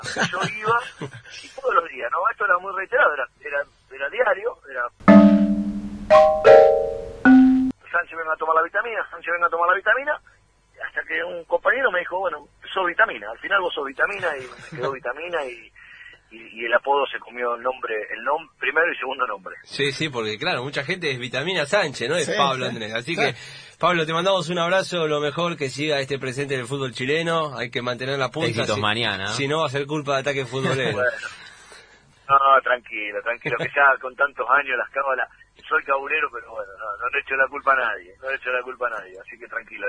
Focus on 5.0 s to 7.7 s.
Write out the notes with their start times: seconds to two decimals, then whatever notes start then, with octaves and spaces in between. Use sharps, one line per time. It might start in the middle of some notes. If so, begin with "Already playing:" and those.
5.08 G3 G#3 D4 E5
6.10 D#5 G5 C6 C#6
6.45 A4 A#4 C#5 D#5 G5
7.25 C4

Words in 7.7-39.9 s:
Sánchez, venga a tomar la vitamina, Sánchez, venga a tomar la vitamina, hasta que un compañero me dijo, bueno, sos vitamina, al final vos sos vitamina y me quedó vitamina y, y, y el apodo se comió el nombre, el nombre, primero y segundo nombre. Sí, sí, porque claro, mucha gente es vitamina Sánchez, no es Sí, Pablo sí. Andrés. Así Claro. que, Pablo, te mandamos un abrazo, lo mejor que siga este presente del fútbol chileno. Hay que mantener la punta. Éxitos si, mañana. Si no, va a ser culpa de ataque futbolero. Bueno. No, tranquilo, tranquilo, que ya con tantos años las cábalas, soy cabulero, pero bueno, no, no le echo la culpa a nadie, no le echo la culpa a nadie, así que tranquilo.